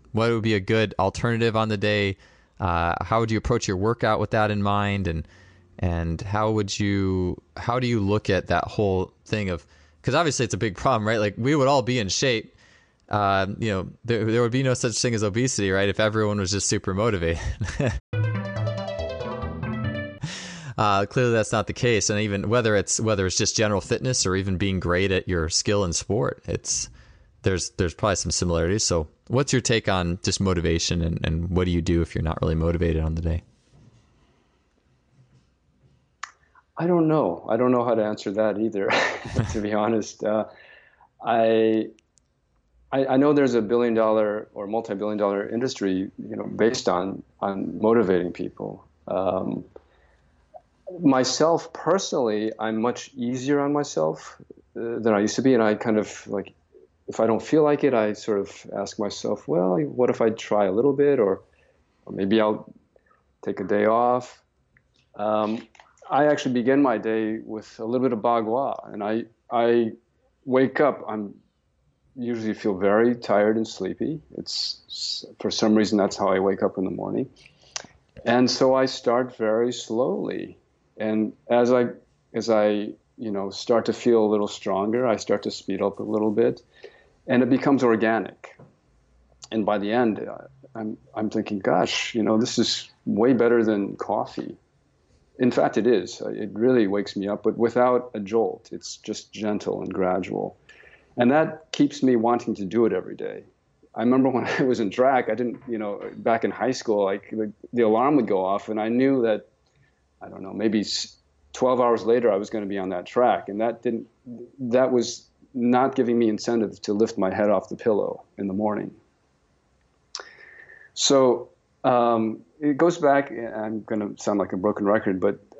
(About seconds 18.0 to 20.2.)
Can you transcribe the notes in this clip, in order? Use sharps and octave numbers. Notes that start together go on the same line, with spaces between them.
A2 B4
C5
G3 D5
D5
A2 E5
D5
G3 D5
E5
E2 E5
C5
B2 B4
A3
G4
E2 G4
B2 A3 C5
E5
G2 D5
D5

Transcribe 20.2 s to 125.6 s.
Uh, clearly, that's not the case. And even whether it's whether it's just general fitness or even being great at your skill in sport, it's there's there's probably some similarities. So, what's your take on just motivation, and, and what do you do if you're not really motivated on the day? I don't know. I don't know how to answer that either. to be honest, uh, I, I, I know there's a billion dollar or multi billion dollar industry, you know, based on on motivating people. Um, myself personally, I'm much easier on myself uh, than I used to be, and I kind of like if I don't feel like it, I sort of ask myself, well, what if I try a little bit, or, or maybe I'll take a day off. Um, I actually begin my day with a little bit of bagua, and I I wake up. I'm usually feel very tired and sleepy. It's for some reason that's how I wake up in the morning, and so I start very slowly and as I as I you know start to feel a little stronger, I start to speed up a little bit, and it becomes organic. And by the end, I'm I'm thinking, gosh, you know, this is way better than coffee. In fact, it is. It really wakes me up, but without a jolt. It's just gentle and gradual, and that keeps me wanting to do it every day. I remember when I was in track, I didn't, you know, back in high school, like the, the alarm would go off, and I knew that I don't know, maybe 12 hours later, I was going to be on that track. And that didn't, that was not giving me incentive to lift my head off the pillow in the morning. So um, it goes back, I'm going to sound like a broken record, but